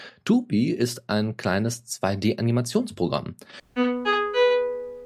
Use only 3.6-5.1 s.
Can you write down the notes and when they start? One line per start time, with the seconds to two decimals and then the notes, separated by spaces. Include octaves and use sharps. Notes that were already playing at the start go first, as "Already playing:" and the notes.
3.76 B3
4.05 G#4
4.34 B4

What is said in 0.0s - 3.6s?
Tupi ist ein kleines 2D-Animationsprogramm.